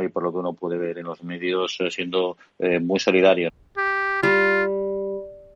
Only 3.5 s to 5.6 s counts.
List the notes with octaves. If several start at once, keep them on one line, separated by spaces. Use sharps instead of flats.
G4
G3 F4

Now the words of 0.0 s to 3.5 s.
Y por lo que uno puede ver en los medios, eh, siendo eh, muy solidario,